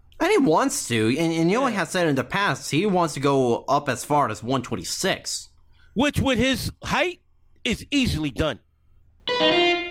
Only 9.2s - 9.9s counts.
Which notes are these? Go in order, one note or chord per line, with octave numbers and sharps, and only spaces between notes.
B4
D#4
F4